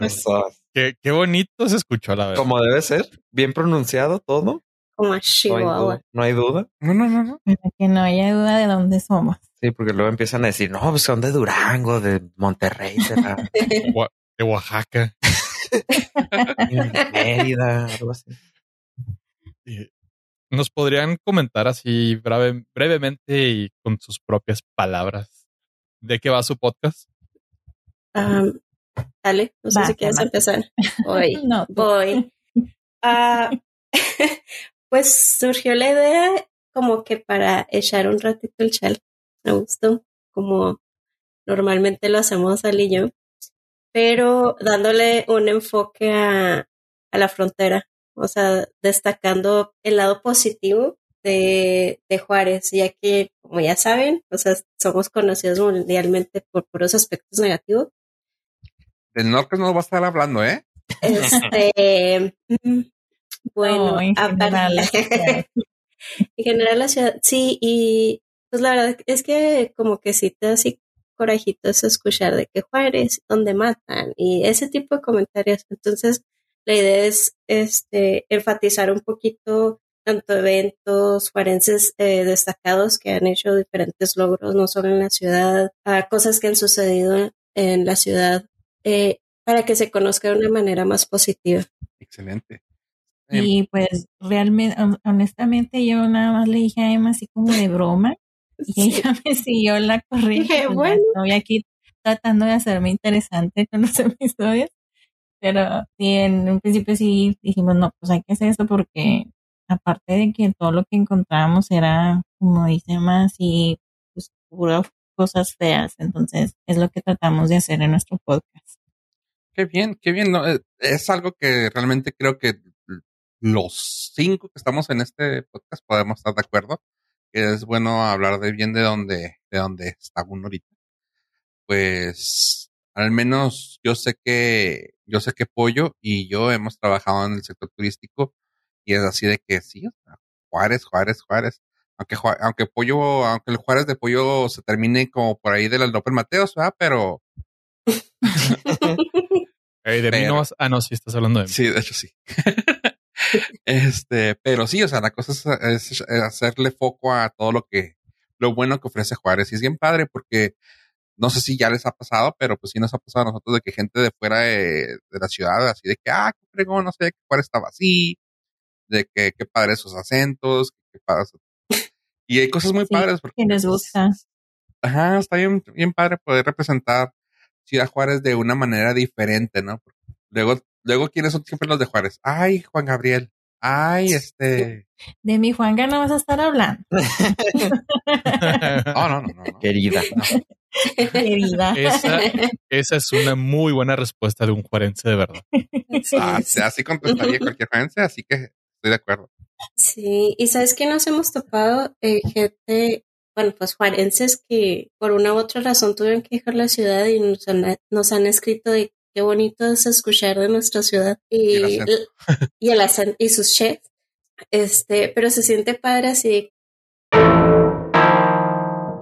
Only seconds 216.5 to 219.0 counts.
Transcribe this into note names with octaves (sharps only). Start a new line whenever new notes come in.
A1 F2 A2 A3 A#4 D5
D#3 F3 A#3 E4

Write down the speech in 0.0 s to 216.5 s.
Eso. Qué, qué bonito se escuchó la verdad. Como debe ser, bien pronunciado todo. Como a Chihuahua. no hay duda. No, no, no, no. Para que no haya duda de dónde somos. Sí, porque luego empiezan a decir, no, pues son de Durango, de Monterrey, de, la- Gua- de Oaxaca. Mérida, algo así. ¿Nos podrían comentar así breve- brevemente y con sus propias palabras de qué va su podcast? Dale, no sé Va, si quieres empezar. Voy, No, voy. Ah, pues surgió la idea como que para echar un ratito el chal. Me gustó, como normalmente lo hacemos al y yo, pero dándole un enfoque a, a la frontera, o sea, destacando el lado positivo de, de Juárez, ya que, como ya saben, o sea, somos conocidos mundialmente por puros aspectos negativos. Del norte no va a estar hablando, ¿eh? Este, bueno, No, en general, en general la ciudad, sí, y pues la verdad es que como que sí te da así corajitos escuchar de que Juárez, donde matan, y ese tipo de comentarios. Entonces, la idea es este enfatizar un poquito tanto eventos juarenses eh, destacados que han hecho diferentes logros, no solo en la ciudad, a cosas que han sucedido en la ciudad, eh, para que se conozca de una manera más positiva. Excelente. Y pues realmente, hon- honestamente, yo nada más le dije a Emma así como de broma y ella me siguió la corriente. Bueno. Estoy aquí tratando de hacerme interesante con los episodios. Pero sí, en un principio sí dijimos, no, pues hay que hacer esto porque aparte de que todo lo que encontrábamos era, como dice más, y pues puras cosas feas. Entonces es lo que tratamos de hacer en nuestro podcast. Qué bien, qué bien. ¿no? Eh, Es algo que realmente creo que los cinco que estamos en este podcast podemos estar de acuerdo. Es bueno hablar de bien de donde, de donde está uno ahorita. Pues al menos yo sé que, yo sé que Pollo y yo hemos trabajado en el sector turístico y es así de que sí, o sea, Juárez, Juárez, Juárez. Aunque, aunque Pollo, aunque el Juárez de Pollo se termine como por ahí del López Mateos, ¿verdad? Pero Ey, de mí Pero- no vas. Ah, no, sí, estás hablando de mí. Sí, de hecho sí. este, pero sí, o sea, la cosa es, es hacerle foco a todo lo que, lo bueno que ofrece Juárez. Y es bien padre porque no sé si ya les ha pasado, pero pues sí nos ha pasado a nosotros de que gente de fuera de, de la ciudad, así de que, ah, qué fregón, no sé, que Juárez estaba así, de que qué padre esos acentos, qué padre. Y hay cosas muy Sí, padres porque Que les gusta. Ajá, está bien, bien padre poder representar Ciudad Juárez de una manera diferente, ¿no? Porque luego, luego, ¿quiénes son siempre los de Juárez? Ay, Juan Gabriel. Ay, este. De mi Juanga no vas a estar hablando. No, no, no, no. no. Querida. Querida. esa, esa es una muy buena respuesta de un juarense de verdad. Ah, sí, así contestaría cualquier gente, así que estoy de acuerdo. Sí, y sabes que nos hemos topado eh, gente, bueno, pues juarenses que por una u otra razón tuvieron que dejar la ciudad y nos han, nos han escrito de qué bonito es escuchar de nuestra ciudad y, el y el acento y sus chefs. Este, pero se siente padre así de